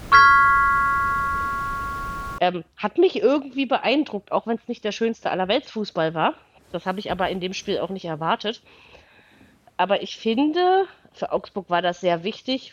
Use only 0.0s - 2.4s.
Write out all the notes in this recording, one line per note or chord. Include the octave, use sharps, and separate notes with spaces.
C#6 F6 G#6 B6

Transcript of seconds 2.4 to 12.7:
Ähm, hat mich irgendwie beeindruckt, auch wenn es nicht der schönste aller Weltsfußball war. Das habe ich aber in dem Spiel auch nicht erwartet. Aber ich finde, für Augsburg war das sehr wichtig.